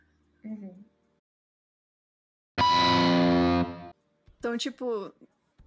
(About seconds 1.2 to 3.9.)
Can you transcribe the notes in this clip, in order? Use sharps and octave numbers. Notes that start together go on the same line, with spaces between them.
F2 B5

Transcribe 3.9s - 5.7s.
Então, tipo,